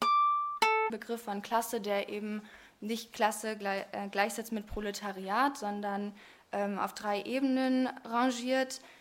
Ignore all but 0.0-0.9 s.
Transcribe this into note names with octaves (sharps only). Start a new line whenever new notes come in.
D6
A4